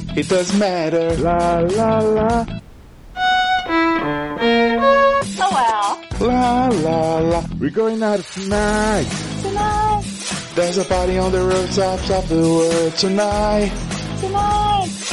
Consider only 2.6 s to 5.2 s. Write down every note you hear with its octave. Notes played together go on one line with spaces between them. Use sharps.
F#5
E4
D3
A#3 A#4
C#5